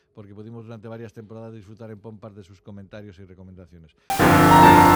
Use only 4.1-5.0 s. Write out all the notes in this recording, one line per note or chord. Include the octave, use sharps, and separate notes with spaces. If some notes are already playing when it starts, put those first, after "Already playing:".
Already playing: G5
G1 F2 D3 F3
A#5
G1 F2 D3 F3 A5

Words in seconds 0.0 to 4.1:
porque pudimos durante varias temporadas disfrutar en Pompas de sus comentarios y recomendaciones.